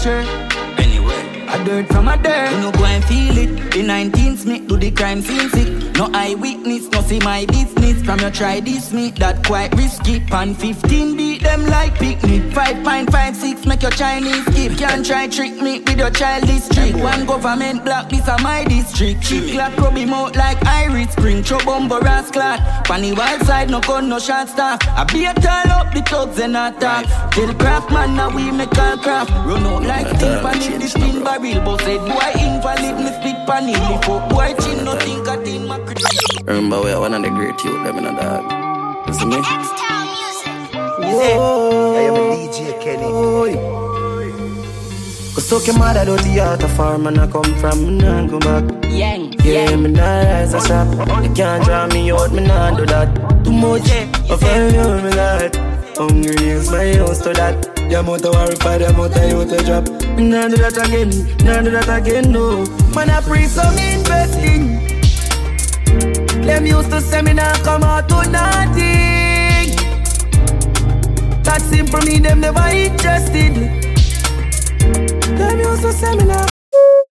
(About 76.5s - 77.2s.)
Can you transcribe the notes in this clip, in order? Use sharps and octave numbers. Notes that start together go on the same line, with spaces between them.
C#5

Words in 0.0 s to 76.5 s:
shirt. Anyway. A dirt from a dirt, you no go and feel it. The 19th me do the crime scene sick. No eyewitness, no see my business. From you try this me, that quite risky. Pan 15 beat them like picnic. 5.56 make your Chinese skip. Can't try trick me with your child district. One government block, this a my district. Chick clap rub him out like Irish Spring. Chobombo rascal. Panny wild side, no gun, no shot staff. I be a tall up the thugs and attack. Till craft man, now we make all craft. Run out like steam pan in the spin barrel. But said boy invalid, me spit pan him. Lift up boy chin, no think a thing my Remember, we are one of the great youth, them in a dog. You see me? I am a DJ Kenny. Cause so your mother do the art of farm and I come from, me nah go back. Yang, Yeah, me nah rise a shop. You can't draw me out, me nah do that. Too much of a real me got. Hungry is my house to that. Amount of worry for the of you to drop. Nah do that again, nah do that again, no. Man, I pray some investing. Them used to say me nah come out to nothing. That simple me, them never interested. Them used to say me now